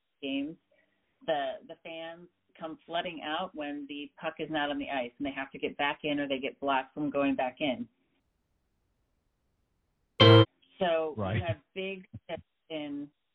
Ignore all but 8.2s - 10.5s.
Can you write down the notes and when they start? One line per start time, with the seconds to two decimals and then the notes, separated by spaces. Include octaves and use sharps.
10.21 A2 E4 A#4 C5